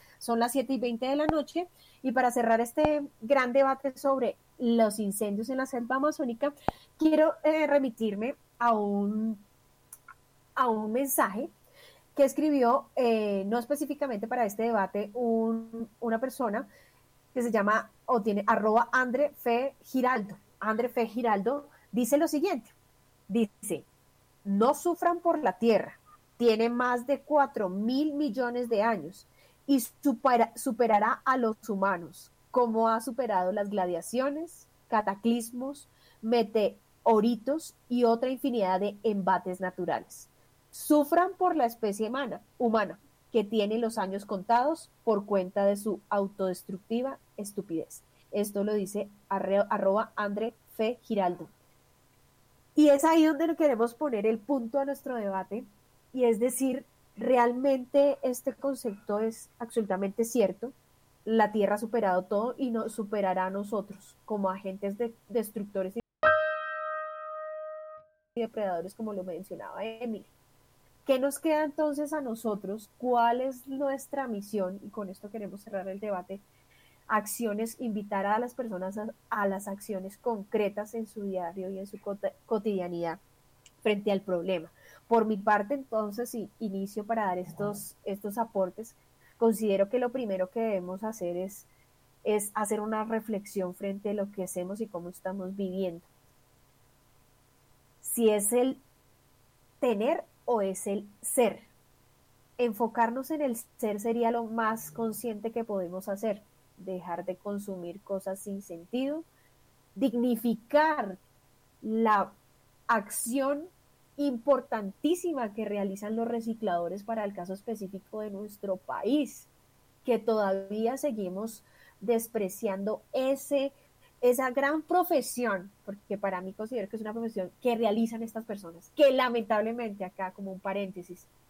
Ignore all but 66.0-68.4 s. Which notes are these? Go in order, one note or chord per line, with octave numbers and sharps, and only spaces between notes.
D#5 E6 G6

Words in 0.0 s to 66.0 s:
Son las 7 y 20 de la noche y para cerrar este gran debate sobre los incendios en la selva amazónica, quiero eh, remitirme a un, a un mensaje que escribió, eh, no específicamente para este debate, un, una persona que se llama o tiene arroba Andre Fe Giraldo. Andre Fe Giraldo dice lo siguiente, dice, no sufran por la tierra, tiene más de 4 mil millones de años y supera, superará a los humanos, como ha superado las gladiaciones, cataclismos, meteoritos y otra infinidad de embates naturales. Sufran por la especie humana, que tiene los años contados por cuenta de su autodestructiva estupidez. Esto lo dice arroba Andre Fe Giraldo. Y es ahí donde queremos poner el punto a nuestro debate, y es decir, realmente este concepto es absolutamente cierto. La Tierra ha superado todo y nos superará a nosotros como agentes de, destructores y